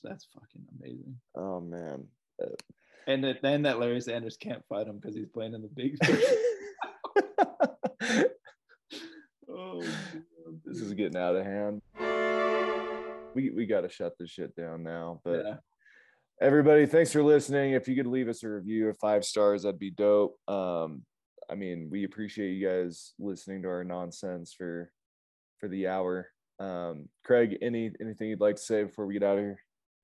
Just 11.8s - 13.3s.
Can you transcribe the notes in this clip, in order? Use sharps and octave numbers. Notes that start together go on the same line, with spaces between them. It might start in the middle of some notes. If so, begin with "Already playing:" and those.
A3 F4 F#4 A4 D5 E5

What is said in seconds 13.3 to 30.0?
We we got to shut this shit down now. But yeah. everybody, thanks for listening. If you could leave us a review of five stars, that'd be dope. Um, I mean, we appreciate you guys listening to our nonsense for for the hour. Um, Craig, any anything you'd like to say before we get out of here?